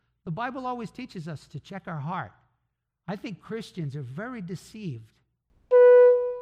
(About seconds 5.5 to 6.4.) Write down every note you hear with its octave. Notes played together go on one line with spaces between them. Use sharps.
B4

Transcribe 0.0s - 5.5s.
the Bible always teaches us to check our heart. I think Christians are very deceived